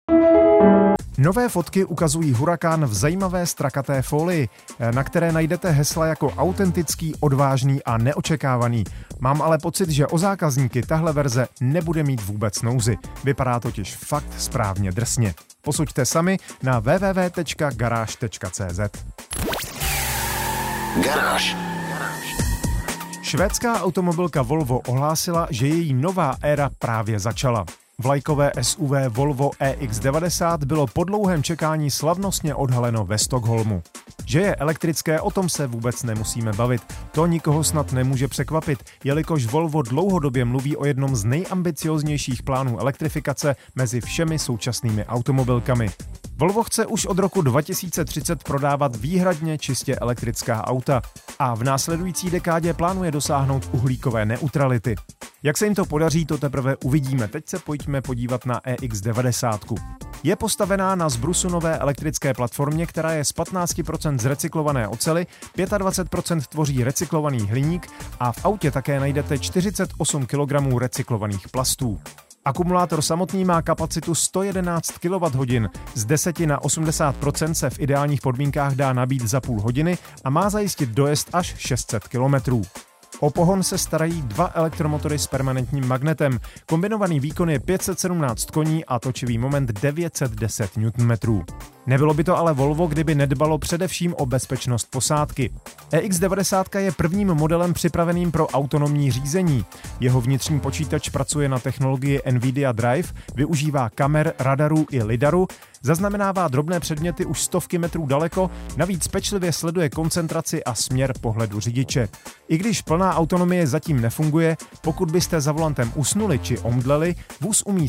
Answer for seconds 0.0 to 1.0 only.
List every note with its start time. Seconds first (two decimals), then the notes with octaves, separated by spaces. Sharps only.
0.08 E4
0.34 G#4
0.60 G3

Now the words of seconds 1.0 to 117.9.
Nové fotky ukazují Huracán v zajímavé strakaté folii, na které najdete hesla jako autentický, odvážný a neočekávaný. Mám ale pocit, že o zákazníky tahle verze nebude mít vůbec nouzy. Vypadá totiž fakt správně drsně. Posuďte sami na www.garáž.cz. Garáž. Švédská automobilka Volvo ohlásila, že její nová éra právě začala. Vlajkové SUV Volvo EX90 bylo po dlouhém čekání slavnostně odhaleno ve Stockholmu. Že je elektrické, o tom se vůbec nemusíme bavit. To nikoho snad nemůže překvapit, jelikož Volvo dlouhodobě mluví o jednom z nejambicioznějších plánů elektrifikace mezi všemi současnými automobilkami. Volvo chce už od roku 2030 prodávat výhradně čistě elektrická auta a v následující dekádě plánuje dosáhnout uhlíkové neutrality. Jak se jim to podaří, to teprve uvidíme. Teď se pojďme podívat na EX90. Je postavená na zbrusu nové elektrické platformě, která je z 15% z recyklované ocely, 25% tvoří recyklovaný hliník a v autě také najdete 48 kg recyklovaných plastů. Akumulátor samotný má kapacitu 111 kWh, z 10 na 80 se v ideálních podmínkách dá nabít za půl hodiny a má zajistit dojezd až 600 km. O pohon se starají dva elektromotory s permanentním magnetem. Kombinovaný výkon je 517 koní a točivý moment 910 Nm. Nebylo by to ale Volvo, kdyby nedbalo především o bezpečnost posádky. EX90 je prvním modelem připraveným pro autonomní řízení. Jeho vnitřní počítač pracuje na technologii NVIDIA Drive, využívá kamer, radarů i lidaru, zaznamenává drobné předměty už stovky metrů daleko, navíc pečlivě sleduje koncentraci a směr pohledu řidiče. I když plná autonomie zatím nefunguje, pokud byste za volantem usnuli či omdleli, vůz umí